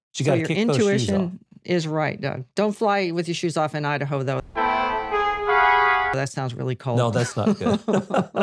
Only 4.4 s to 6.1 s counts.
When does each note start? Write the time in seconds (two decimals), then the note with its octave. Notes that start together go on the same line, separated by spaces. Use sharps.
4.55 A3 B3 E4 A4 C5 G5
5.11 G#4
5.47 G4 G#4 F5 F#5 B5 C#6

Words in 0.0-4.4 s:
But you so got your kick those shoes off. intuition is right, Doug. Don't fly with your shoes off in Idaho, though.